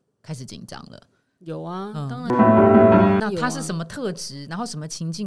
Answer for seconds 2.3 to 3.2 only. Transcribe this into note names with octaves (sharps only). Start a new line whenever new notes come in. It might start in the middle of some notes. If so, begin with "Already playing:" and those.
Already playing: B2 B3
A2 A3
G2 G3
A2 A3
G2 G3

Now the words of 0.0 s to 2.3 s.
开始紧张了。有啊，当然。